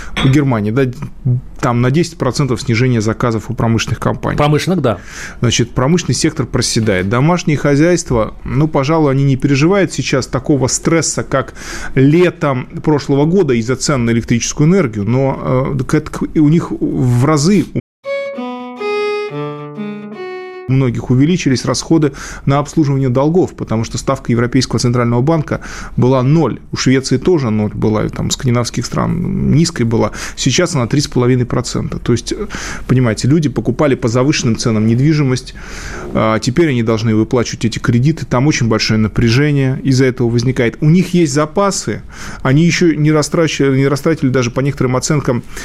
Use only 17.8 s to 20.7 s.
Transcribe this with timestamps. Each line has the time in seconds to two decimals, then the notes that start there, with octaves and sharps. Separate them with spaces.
18.05 C#5
18.36 B3
18.78 G#4
19.32 D3
19.76 G#3
20.14 F#4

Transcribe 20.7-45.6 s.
многих увеличились расходы на обслуживание долгов, потому что ставка Европейского центрального банка была ноль. У Швеции тоже ноль была, там, скандинавских стран низкой была. Сейчас она 3,5%. То есть, понимаете, люди покупали по завышенным ценам недвижимость, а теперь они должны выплачивать эти кредиты, там очень большое напряжение из-за этого возникает. У них есть есть запасы, они еще не растратили, не растратили даже по некоторым оценкам